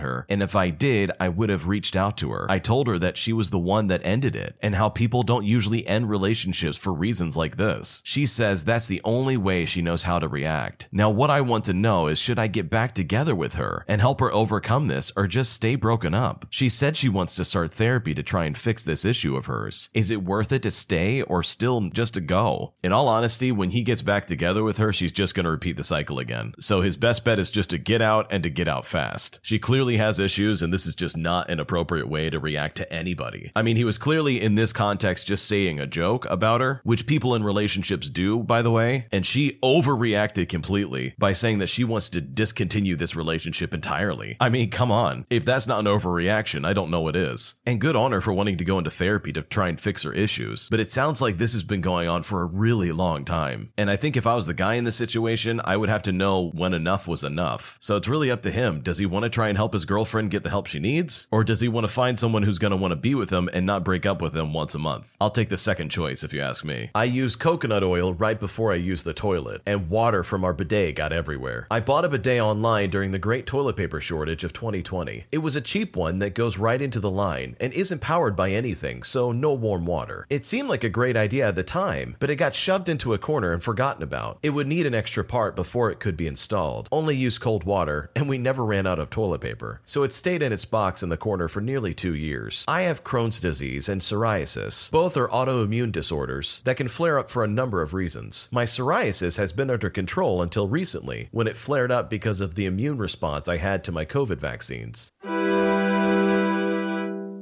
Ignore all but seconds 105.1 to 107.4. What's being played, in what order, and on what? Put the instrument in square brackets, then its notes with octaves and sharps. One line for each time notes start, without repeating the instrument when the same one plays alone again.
[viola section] G3 E4 G4 B4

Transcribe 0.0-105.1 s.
her, and if I did, I would have reached out to her. I told her that she was the one that ended it, and how people don't usually end relationships for reasons like this. She says that's the only way she knows how to react. Now, what I want to know is should I get back together with her and help her overcome this or just stay broken up? She said she wants to start therapy to try and fix this issue of hers. Is it worth it to stay or still just to go? In all honesty, when he gets back together with her, she's just going to repeat the cycle again. So his best bet is just to get out and to get out fast. She clearly has issues and this is just not an appropriate way to react to anybody. I mean, he was clearly in this context just saying a joke about her, which people in relationships do, by the way, and she overreacted completely by saying that she wants to discontinue this relationship entirely. I mean, come on. If that's not an overreaction, I don't know what is. And good on her for wanting to go into therapy to try and fix her issues, but it sounds like this has been going on for a really long time. And I think if I was the guy in this situation, I would have to know when enough was enough. So it's really up to him. Does he want to try and help his girlfriend get the help she needs? Or does he want to find someone who's going to want to be with him and not break up with him once a month? I'll take the second choice if you ask me. I use coconut oil right before I use the toilet, and water from our bidet got everywhere. I bought a bidet online during the great toilet paper shortage of 2020. It was a cheap one that goes right into the line and isn't powered by anything, so no warm water. It seemed like a great idea at the time, but it got shoved into a corner and forgotten about. It would need an extra part before it could be installed. Only use cold water, and we never ran out of toilet paper. So it stayed in its box in the corner for nearly two years. I have Crohn's disease and psoriasis. Both are autoimmune disorders that can flare up for a number of reasons. My psoriasis has been under control until recently, when it flared up because of the immune response I had to my COVID vaccines.